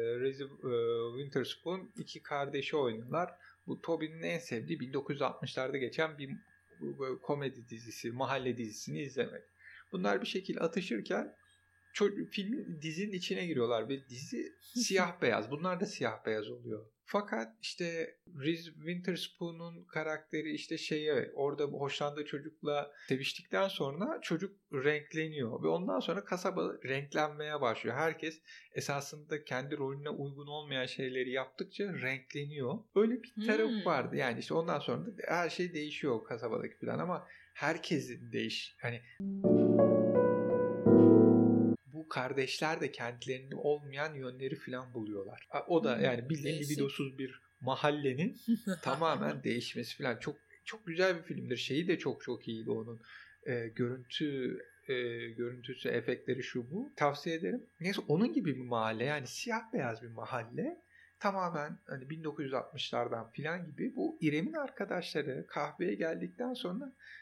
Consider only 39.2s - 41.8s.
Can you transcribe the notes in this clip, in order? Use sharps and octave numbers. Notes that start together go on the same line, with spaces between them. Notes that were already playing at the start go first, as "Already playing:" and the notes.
Already playing: G3
A#2 F#3 A3 D4 D5
C#5
B4
B4
A2 F#3 B3 E4 A#4
A4